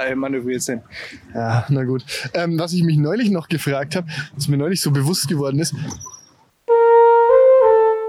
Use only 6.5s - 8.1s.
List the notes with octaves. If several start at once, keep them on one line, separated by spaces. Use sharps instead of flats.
A#4
C5
A4